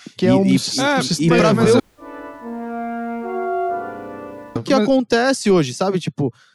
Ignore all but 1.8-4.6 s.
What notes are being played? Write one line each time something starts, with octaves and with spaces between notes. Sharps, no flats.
C#4 D4 E4 A4 B4 D5
A#3
F#4 F5
C2 G#2 A#3 D4 B4 D5